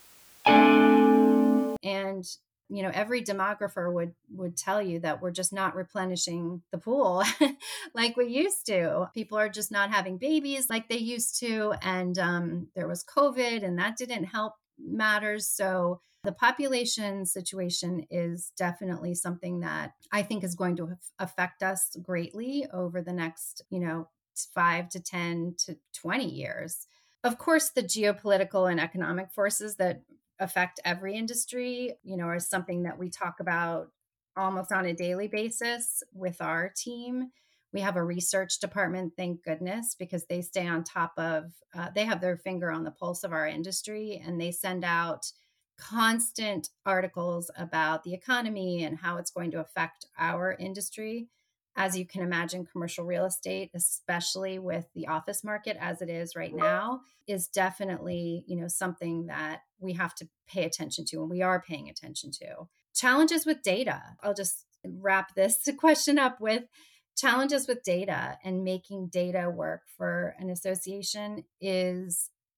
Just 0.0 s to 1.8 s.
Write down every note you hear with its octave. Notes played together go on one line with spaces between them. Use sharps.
A3 C4 D4 A4 D5 G#5